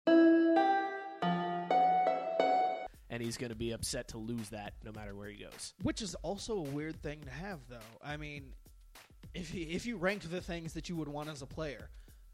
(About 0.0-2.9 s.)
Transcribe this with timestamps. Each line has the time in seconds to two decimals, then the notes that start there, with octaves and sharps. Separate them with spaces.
0.07 E4
0.56 G4
1.22 F3
1.71 F#5
2.07 E5
2.40 F#5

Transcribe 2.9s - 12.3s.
And he's going to be upset to lose that no matter where he goes. Which is also a weird thing to have, though. I mean, if you, if you ranked the things that you would want as a player,